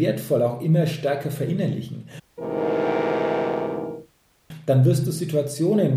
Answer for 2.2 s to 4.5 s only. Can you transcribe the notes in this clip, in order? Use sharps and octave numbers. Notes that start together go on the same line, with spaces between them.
D2 G#2 C3 D#3 E3 A#4